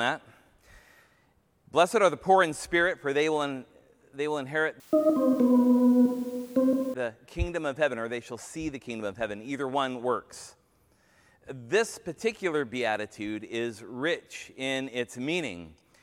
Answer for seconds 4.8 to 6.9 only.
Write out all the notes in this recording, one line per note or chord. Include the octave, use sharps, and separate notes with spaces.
D#4
C4
B3
C4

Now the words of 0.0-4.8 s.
that. Blessed are the poor in spirit, for they will, in, they will inherit